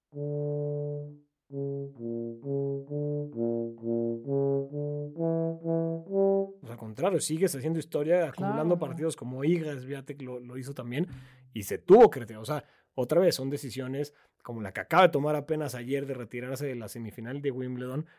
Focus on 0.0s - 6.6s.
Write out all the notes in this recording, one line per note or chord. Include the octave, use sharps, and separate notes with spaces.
D3
C#3
A#2
C#3
D3
A#2
A#2
C#3
D3
E3
E3
G3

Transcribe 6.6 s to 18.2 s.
Pues al contrario, sigues haciendo historia, acumulando partidos como Igas, Viatek lo, lo hizo también y se tuvo que retirar. O sea, otra vez, son decisiones como la que acaba de tomar apenas ayer de retirarse de la semifinal de Wimbledon,